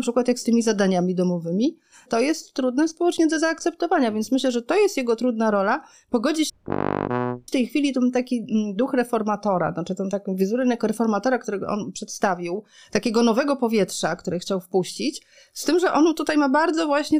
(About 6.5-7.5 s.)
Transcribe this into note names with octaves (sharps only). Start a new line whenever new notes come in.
G1
B2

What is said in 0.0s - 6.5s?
przykład jak z tymi zadaniami domowymi, to jest trudne społecznie do zaakceptowania, więc myślę, że to jest jego trudna rola, pogodzić